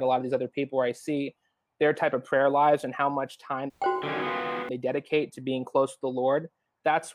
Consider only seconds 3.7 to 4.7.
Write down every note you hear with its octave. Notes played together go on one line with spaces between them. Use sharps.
F#4 C5 G5
D3 D#3 C#4
B3 F4